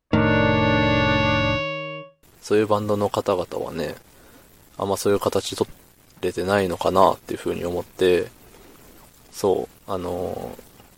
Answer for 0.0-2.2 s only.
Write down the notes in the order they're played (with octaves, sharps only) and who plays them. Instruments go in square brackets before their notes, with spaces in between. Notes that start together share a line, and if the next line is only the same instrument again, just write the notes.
[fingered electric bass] F1 A2 A3 [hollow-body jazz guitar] D#3 [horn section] D4 [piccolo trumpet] C#5